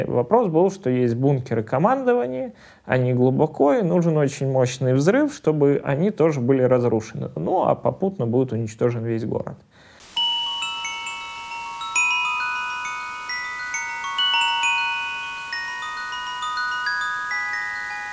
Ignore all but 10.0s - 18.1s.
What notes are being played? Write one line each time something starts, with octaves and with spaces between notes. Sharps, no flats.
A#5 F#7
A#5
C#6
E6 E7
A#5
C#7
A#5
C#6 E7
E6
A#5
A#5
C#6
E6
B5 D#7
B5
D#6
F#6
B5
B5
D#6 C#7
F#6
B5
B5 B6
D#6
F#6
A#5 C#7
A#5
C#6
F#6 F#7
A#5
E7
A#5
C#6 D#7
F#6
A#5
A#5
C#6
F#6
B5 A#6
B5
D#6
F#6
B5
B5
D#6
F#6
B5
B5 G#6
D#6
F#6
G#5 B6
G#5
A#6
D#6
F#6
G#5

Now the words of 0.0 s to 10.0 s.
Вопрос был, что есть бункеры командования, они глубоко, и нужен очень мощный взрыв, чтобы они тоже были разрушены. Ну, а попутно будет уничтожен весь город.